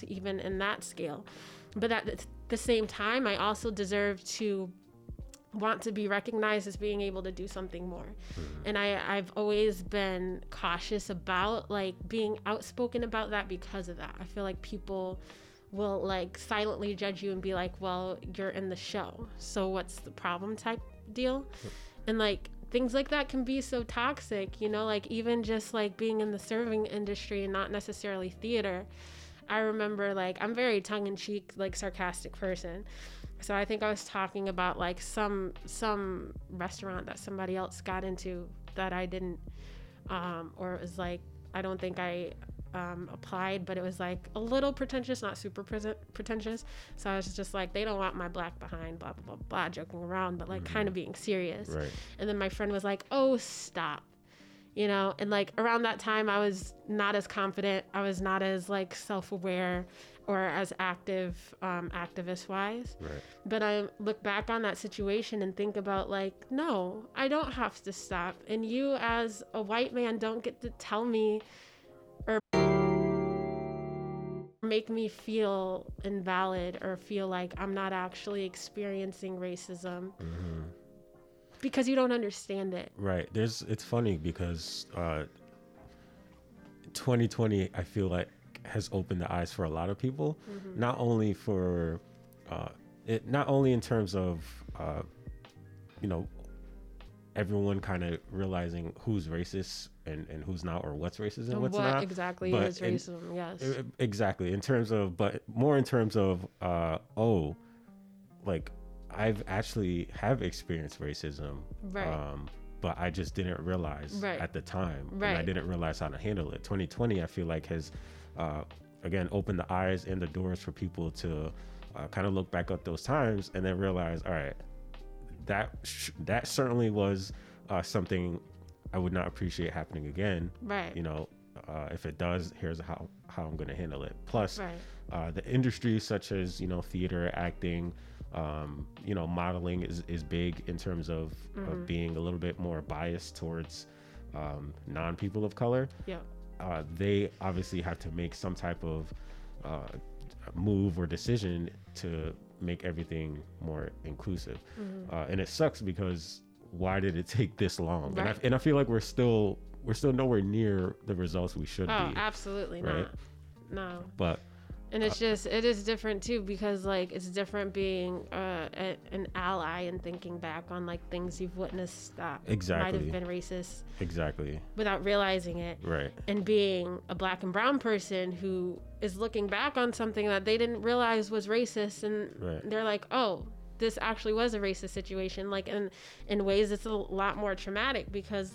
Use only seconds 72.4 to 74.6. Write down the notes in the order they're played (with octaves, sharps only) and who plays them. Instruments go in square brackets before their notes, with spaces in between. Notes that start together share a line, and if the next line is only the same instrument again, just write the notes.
[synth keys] D2 F#3 E4 G4 A#4 C7